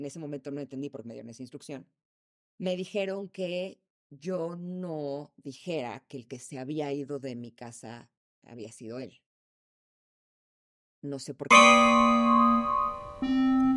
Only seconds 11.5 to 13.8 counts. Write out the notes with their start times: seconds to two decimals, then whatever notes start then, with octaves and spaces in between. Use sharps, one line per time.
11.51 A#3 B4 D5 G5 C6 C#6 D#6
13.22 C4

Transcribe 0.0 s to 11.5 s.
ese momento no entendí por qué me dieron esa instrucción. Me dijeron que yo no dijera que el que se había ido de mi casa había sido él. No sé por